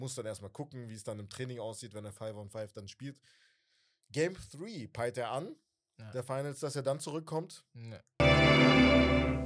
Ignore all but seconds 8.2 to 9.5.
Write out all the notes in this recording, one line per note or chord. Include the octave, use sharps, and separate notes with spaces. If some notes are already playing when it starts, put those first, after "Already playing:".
Already playing: D2 C3 E3 D5